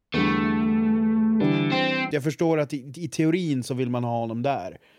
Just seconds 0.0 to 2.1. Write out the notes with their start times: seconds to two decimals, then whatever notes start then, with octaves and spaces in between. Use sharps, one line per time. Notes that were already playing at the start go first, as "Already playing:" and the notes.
0.13 E2 D3 G3 A3
1.40 D3 E3 G3 D4 G4
1.71 C4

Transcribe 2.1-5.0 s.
Jag förstår att i, i teorin så vill man ha honom där.